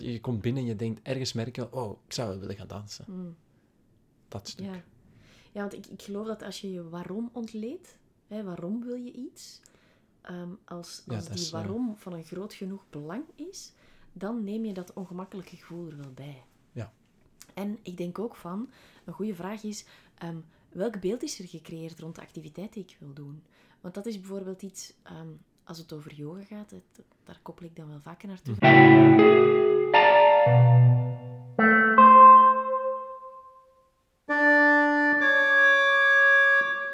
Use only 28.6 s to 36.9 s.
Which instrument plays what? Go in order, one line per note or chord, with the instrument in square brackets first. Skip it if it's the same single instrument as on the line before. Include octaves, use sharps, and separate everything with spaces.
[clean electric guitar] A2 C#3 E4 F#4 E5 G5
F#4 G#4
D5 F5 A5 A#5
B2
A3
C5
[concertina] D4 D5
C#5 D6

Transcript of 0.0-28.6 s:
Je komt binnen en je denkt ergens merken, oh, ik zou wel willen gaan dansen. Mm, Dat stuk. ja. ja, want ik, ik geloof dat als je je waarom ontleedt, hè, waarom wil je iets, ehm, als, die is, waarom van een groot genoeg belang is, dan neem je dat ongemakkelijke gevoel er wel bij. Ja. En ik denk ook van, een goede vraag is, ehm, welk beeld is er gecreëerd rond de activiteit die ik wil doen? Want dat is bijvoorbeeld iets, ehm, als het over yoga gaat, het- daar koppel ik dan wel vaker naartoe, Mhm.